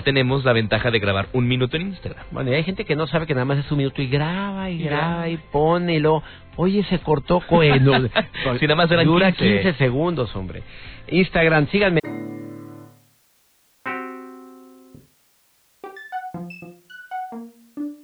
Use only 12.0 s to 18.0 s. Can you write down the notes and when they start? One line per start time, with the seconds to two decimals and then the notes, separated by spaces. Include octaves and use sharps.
12.03 A2 D3 B3 D5 A#6 C7
13.86 C4 F#4 G4
15.84 G4
15.96 A6
16.12 F#5
16.34 F3
16.50 E7
16.62 F3
16.90 F#6
17.11 F#5
17.32 A#3
17.77 D4